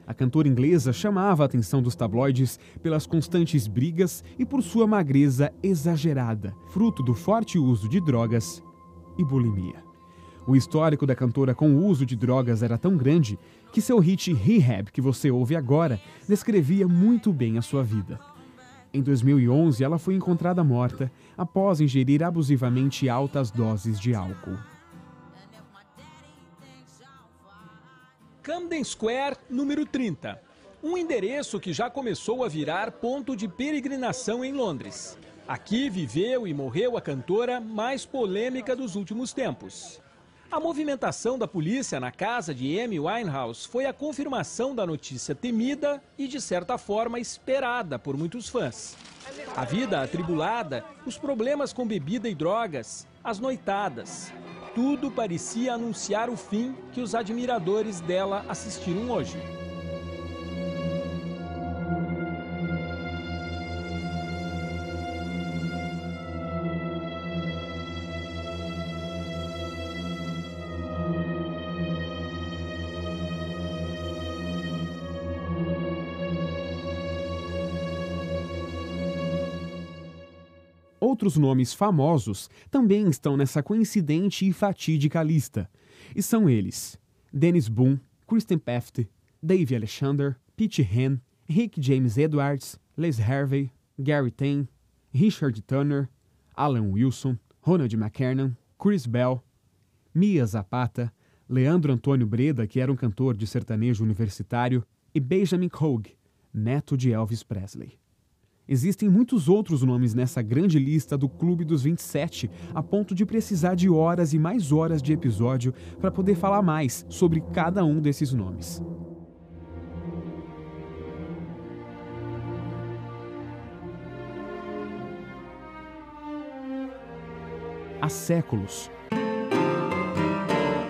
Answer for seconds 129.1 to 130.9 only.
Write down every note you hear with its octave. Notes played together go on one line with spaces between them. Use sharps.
A3 C4
D3 F3 G#3 C4 D#4 G4
F#2 C5
E3 G3 D#4
C#2 D3 F#3 A#3 D4 A4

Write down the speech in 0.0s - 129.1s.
A cantora inglesa chamava a atenção dos tabloides pelas constantes brigas e por sua magreza exagerada, fruto do forte uso de drogas e bulimia. O histórico da cantora com o uso de drogas era tão grande que seu hit Rehab, que você ouve agora, descrevia muito bem a sua vida. Em 2011, ela foi encontrada morta após ingerir abusivamente altas doses de álcool. Camden Square, número 30. Um endereço que já começou a virar ponto de peregrinação em Londres. Aqui viveu e morreu a cantora mais polêmica dos últimos tempos. A movimentação da polícia na casa de Amy Winehouse foi a confirmação da notícia temida e, de certa forma, esperada por muitos fãs. A vida atribulada, os problemas com bebida e drogas, as noitadas. Tudo parecia anunciar o fim que os admiradores dela assistiram hoje. Outros nomes famosos também estão nessa coincidente e fatídica lista. E são eles: Dennis Boone, Kristen Peft, Dave Alexander, Pete Hen, Rick James Edwards, Les Harvey, Gary Tane, Richard Turner, Alan Wilson, Ronald McKernan, Chris Bell, Mia Zapata, Leandro Antônio Breda, que era um cantor de sertanejo universitário, e Benjamin Cogue, neto de Elvis Presley. Existem muitos outros nomes nessa grande lista do Clube dos 27, a ponto de precisar de horas e mais horas de episódio para poder falar mais sobre cada um desses nomes. Há séculos,